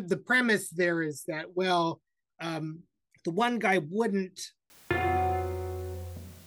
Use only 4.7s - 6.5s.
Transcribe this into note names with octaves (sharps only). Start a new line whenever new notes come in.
F2 F#3 B3 C4 F4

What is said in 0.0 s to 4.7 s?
the premise there is that, well, um, the one guy wouldn't